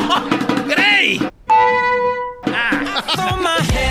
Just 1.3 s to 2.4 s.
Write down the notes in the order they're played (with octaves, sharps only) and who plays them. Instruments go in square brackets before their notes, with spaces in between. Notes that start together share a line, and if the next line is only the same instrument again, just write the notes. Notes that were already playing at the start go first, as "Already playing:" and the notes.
[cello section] B4 [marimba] A5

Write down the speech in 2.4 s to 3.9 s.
Ah.